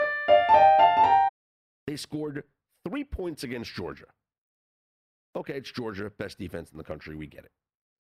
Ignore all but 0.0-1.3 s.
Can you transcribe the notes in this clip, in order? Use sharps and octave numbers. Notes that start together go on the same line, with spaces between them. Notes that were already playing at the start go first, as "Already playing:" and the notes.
Already playing: D5
D5 F5
A5
D#5 G5
F5 A5
A5
G5 A#5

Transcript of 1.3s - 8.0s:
They scored three points against Georgia. Okay, it's Georgia, best defense in the country. We get it.